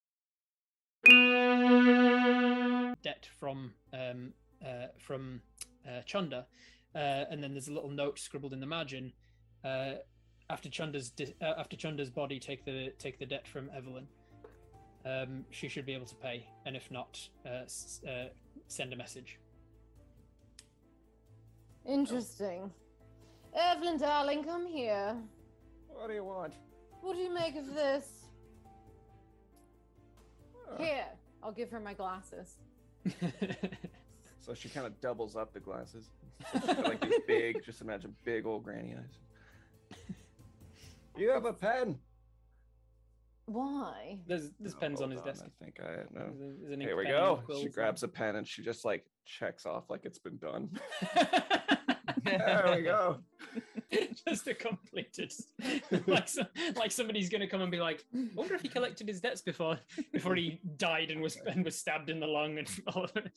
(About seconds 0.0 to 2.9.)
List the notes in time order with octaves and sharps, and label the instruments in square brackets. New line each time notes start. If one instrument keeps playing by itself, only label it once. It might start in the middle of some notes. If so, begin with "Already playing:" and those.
[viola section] B3 [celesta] D#7 F7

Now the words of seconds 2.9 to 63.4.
debt from um, uh, from uh, Chunder. Uh, and then there's a little note scribbled in the margin. Uh, after Chunder's di- uh, after Chunder's body, take the take the debt from Evelyn. Um, she should be able to pay, and if not, uh, s- uh, send a message. Interesting. Evelyn, darling, come here. What do you want? What do you make of this? Uh, Here, I'll give her my glasses. So she kind of doubles up the glasses. So she's got, like these big, just imagine big old granny eyes. You have a pen. Why? there's there's Oh, pens on hold his desk. I think I know. There's a- there's an Here we go. a quill She and- grabs a pen and she just like checks off like it's been done. there we go. just a completed like so, like somebody's gonna come and be like I wonder if he collected his debts before before he died and was and was stabbed in the lung and all of,